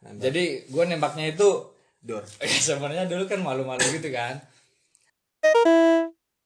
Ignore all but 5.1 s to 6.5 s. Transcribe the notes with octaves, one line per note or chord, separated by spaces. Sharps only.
D#5
A#4
E4